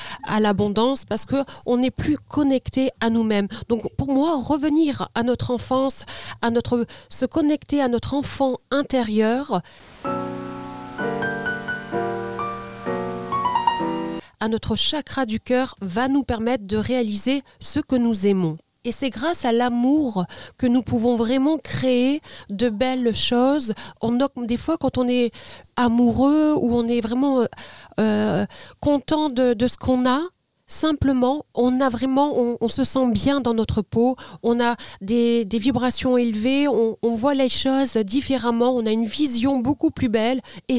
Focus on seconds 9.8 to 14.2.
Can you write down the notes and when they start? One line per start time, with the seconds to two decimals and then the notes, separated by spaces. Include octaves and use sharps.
10.04 B2 F#3 C#4 E6
10.98 D3 G3 A#3 F#6
11.22 G6
11.46 F#6
11.68 F#6
11.92 A#2 G3 A#3
12.39 D6
12.86 B2 F#3 A#3
13.32 C#6
13.45 B5
13.55 A#5
13.67 A#5
13.80 E3 G3 B3